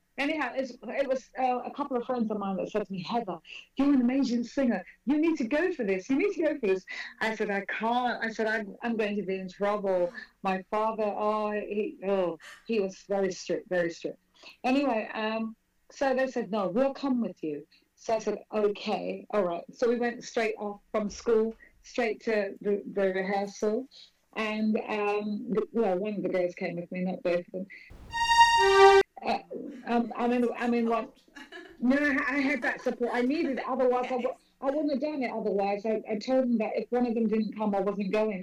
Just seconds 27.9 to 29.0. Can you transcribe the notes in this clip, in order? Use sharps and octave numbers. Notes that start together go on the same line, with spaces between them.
A#5
G4